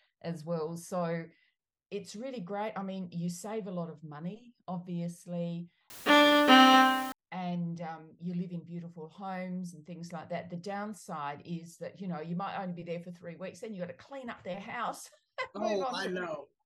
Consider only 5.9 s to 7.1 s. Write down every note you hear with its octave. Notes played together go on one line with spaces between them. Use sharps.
D4
C4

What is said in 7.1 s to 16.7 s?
and um, you live in beautiful homes and things like that. The downside is that you know you might only be there for three weeks, then you got to clean up their house oh, I know.